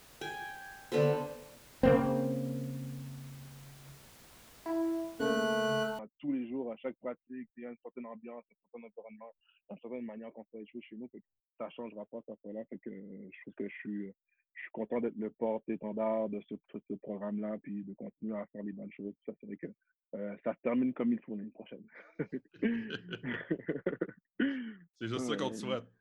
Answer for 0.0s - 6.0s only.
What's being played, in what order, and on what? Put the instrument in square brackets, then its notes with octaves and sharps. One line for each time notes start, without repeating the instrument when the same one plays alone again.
[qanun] G5 G#5
D3 B3 A4 C5
[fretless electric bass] C#3 A#3 C4
[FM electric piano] E4
[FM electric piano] C#3 A#3 [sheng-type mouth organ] A3 F#6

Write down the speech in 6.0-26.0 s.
à tous les jours, à chaque pratique. Il y a une certaine ambiance, un certain environnement, une certaine manière qu'on fait les choses chez nous. Fait que ça changera pas ça là Fait que je trouve que je suis, je suis content d'être le porte-étendard de ce, ce programme-là, puis de continuer à faire les bonnes choses. Ça, c'est vrai que euh, ça se termine comme il faut l'année prochaine. c'est juste ça qu'on te souhaite.